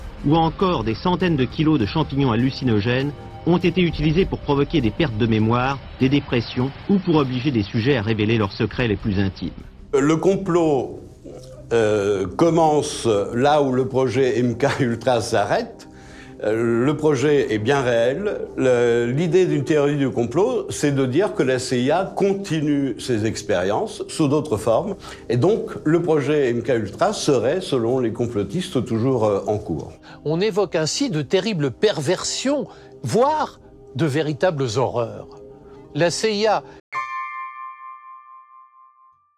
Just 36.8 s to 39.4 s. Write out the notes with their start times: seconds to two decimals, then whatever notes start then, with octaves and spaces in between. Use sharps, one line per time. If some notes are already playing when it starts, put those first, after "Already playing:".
36.93 C6 D6 A6 C7 C#7